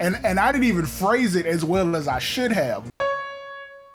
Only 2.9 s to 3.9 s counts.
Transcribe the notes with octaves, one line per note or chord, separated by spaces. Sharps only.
C#5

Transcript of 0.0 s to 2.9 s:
and and I didn't even phrase it as well as I should have,